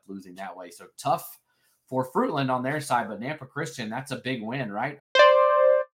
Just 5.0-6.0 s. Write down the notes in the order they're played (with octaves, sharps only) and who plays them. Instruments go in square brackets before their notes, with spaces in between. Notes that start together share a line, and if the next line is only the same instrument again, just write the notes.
[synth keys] C5 D5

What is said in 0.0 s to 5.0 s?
losing that way. So tough for Fruitland on their side, but Nampa Christian, that's a big win, right?